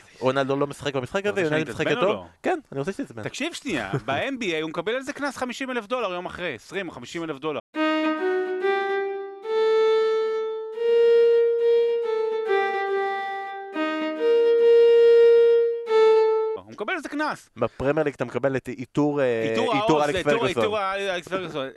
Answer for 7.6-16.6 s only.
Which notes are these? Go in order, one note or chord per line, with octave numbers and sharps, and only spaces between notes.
D#4
F#4
G4
A4
A#4
A#4
A4
G4
G4
D#4
A#4
A#4
A4